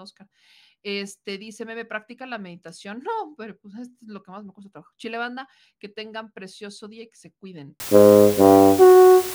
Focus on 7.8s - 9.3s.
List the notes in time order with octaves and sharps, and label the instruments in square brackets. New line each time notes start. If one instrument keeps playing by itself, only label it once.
[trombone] G#2
G2
F#4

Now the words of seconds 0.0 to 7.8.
Oscar. Este dice, me practica la meditación. No, pero pues esto es lo que más me cuesta trabajo. Chile banda, que tengan precioso día y que se cuiden.